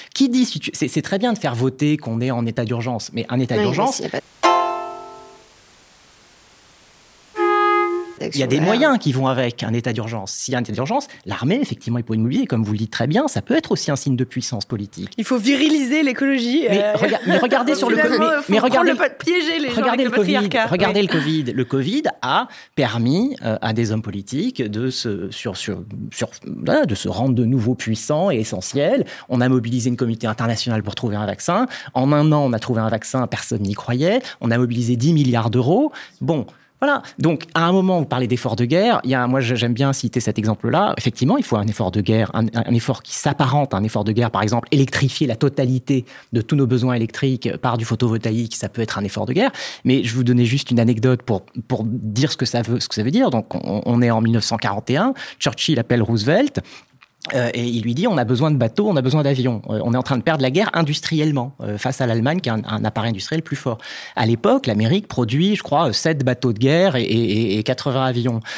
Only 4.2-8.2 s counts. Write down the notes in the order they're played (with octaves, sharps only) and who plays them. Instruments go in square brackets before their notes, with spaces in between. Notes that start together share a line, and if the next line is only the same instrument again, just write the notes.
[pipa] C3 F4 A4
[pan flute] F4 [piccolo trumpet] G#4